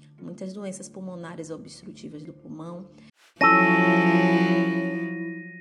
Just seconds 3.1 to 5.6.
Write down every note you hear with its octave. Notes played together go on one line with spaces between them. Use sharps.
F3 F#3 C#4 E4 A4 A#6 D#7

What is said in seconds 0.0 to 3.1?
Muitas doenças pulmonares obstrutivas do pulmão